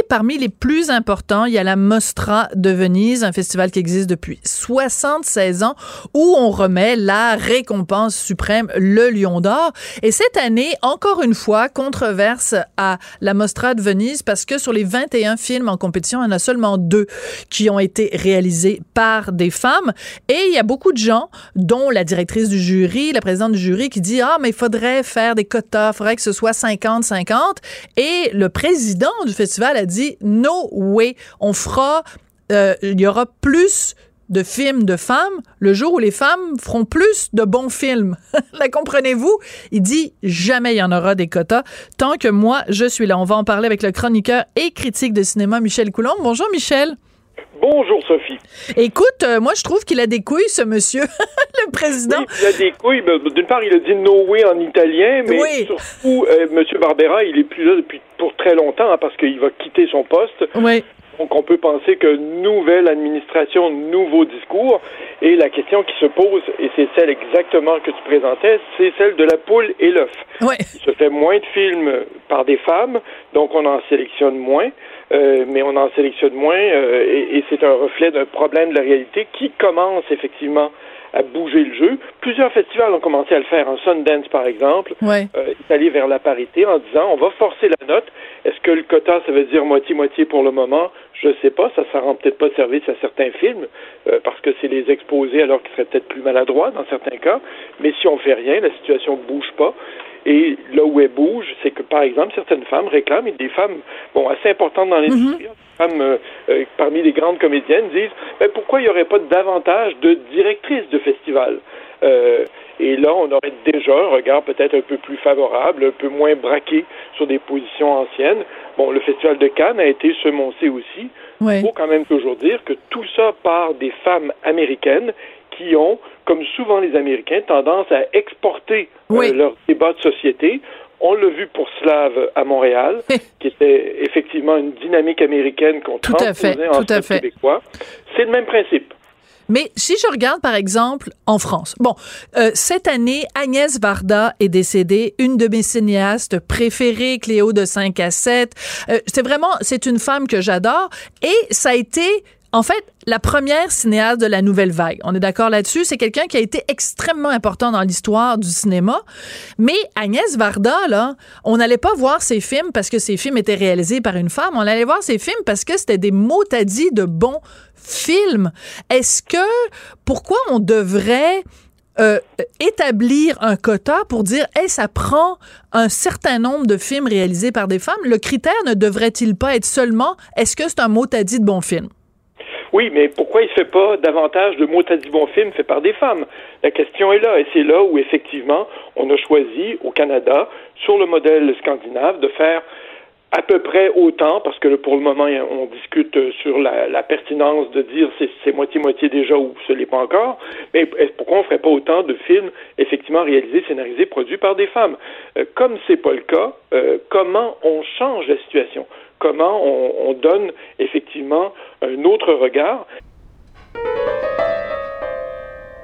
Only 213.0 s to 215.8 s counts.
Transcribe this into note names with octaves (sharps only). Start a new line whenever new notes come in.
A#4
A4 B4
B4 C#5
C5 D5
C#5 D#5
D5 E5
C#5 D#5
C5 D5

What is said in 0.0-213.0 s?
parmi les plus importants, il y a la Mostra de Venise, un festival qui existe depuis 76 ans où on remet la récompense suprême, le Lion d'Or. Et cette année, encore une fois, controverse à la Mostra de Venise parce que sur les 21 films en compétition, il y en a seulement deux qui ont été réalisés par des femmes. Et il y a beaucoup de gens, dont la directrice du jury, la présidente du jury, qui dit Ah, mais il faudrait faire des quotas, il faudrait que ce soit 50-50. Et le président du festival a dit No way, on fera, euh, il y aura plus de films de femmes le jour où les femmes feront plus de bons films. La comprenez-vous? Il dit jamais il y en aura des quotas tant que moi je suis là. On va en parler avec le chroniqueur et critique de cinéma Michel Coulomb. Bonjour Michel. Bonjour Sophie. Écoute, euh, moi je trouve qu'il a des couilles ce monsieur, le président. Oui, il a des couilles. D'une part, il a dit no way en italien, mais Oui. surtout, euh, Monsieur Barbera, il est plus là depuis pour très longtemps hein, parce qu'il va quitter son poste. Oui. Donc, on peut penser que nouvelle administration, nouveau discours. Et la question qui se pose, et c'est celle exactement que tu présentais, c'est celle de la poule et l'œuf. Oui. Il se fait moins de films par des femmes, donc on en sélectionne moins, euh, mais on en sélectionne moins, euh, et, et c'est un reflet d'un problème de la réalité qui commence effectivement à bouger le jeu. Plusieurs festivals ont commencé à le faire. En Sundance, par exemple, Oui. euh, est allé vers la parité en disant on va forcer la note. Est-ce que le quota, ça veut dire moitié-moitié pour le moment? Je sais pas. Ça, ça rend peut-être pas service à certains films euh, parce que c'est les exposer alors qu'ils seraient peut-être plus maladroits dans certains cas. Mais si on fait rien, la situation bouge pas. Et là où elle bouge, c'est que, par exemple, certaines femmes réclament, et des femmes bon, assez importantes dans l'industrie, des femmes euh, euh, parmi les grandes comédiennes disent ben, pourquoi il n'y aurait pas davantage de directrices de festivals Euh, Et là, on aurait déjà un regard peut-être un peu plus favorable, un peu moins braqué sur des positions anciennes. Bon, le Festival de Cannes a été semoncé aussi. Il faut quand même toujours dire que tout ça part des femmes américaines qui ont, comme souvent les Américains, tendance à exporter euh, Oui. leur débat de société. On l'a vu pour Slave à Montréal, qui était effectivement une dynamique américaine qu'on transposait en fait. québécois. C'est le même principe. Mais si je regarde, par exemple, en France, bon, euh, cette année, Agnès Varda est décédée, une de mes cinéastes préférées, Cléo de 5 à 7. Euh, c'est vraiment, c'est une femme que j'adore. Et ça a été, en fait, la première cinéaste de la nouvelle vague. On est d'accord là-dessus? C'est quelqu'un qui a été extrêmement important dans l'histoire du cinéma. Mais Agnès Varda, là, on n'allait pas voir ses films parce que ses films étaient réalisés par une femme. On allait voir ses films parce que c'était des dit de bons films. Est-ce que, pourquoi on devrait euh, établir un quota pour dire, hey, ça prend un certain nombre de films réalisés par des femmes? Le critère ne devrait-il pas être seulement, est-ce que c'est un mot à dit de bon film? Oui, mais pourquoi il ne fait pas davantage de mots à dit bon film fait par des femmes? La question est là, et c'est là où effectivement on a choisi au Canada, sur le modèle scandinave, de faire à peu près autant, parce que pour le moment, on discute sur la, pertinence de dire c'est moitié-moitié déjà ou ce n'est pas encore, mais pourquoi on ne ferait pas autant de films effectivement réalisés, scénarisés, produits par des femmes? Euh, comme c'est pas le cas, euh, comment on change la situation? Comment on, donne effectivement un autre regard.